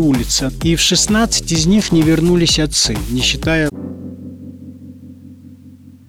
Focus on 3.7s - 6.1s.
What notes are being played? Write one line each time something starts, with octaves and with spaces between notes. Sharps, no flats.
F#2 C#3 G#3 B3 C4 D4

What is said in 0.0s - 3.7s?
улице, и в 16 из них не вернулись отцы, не считая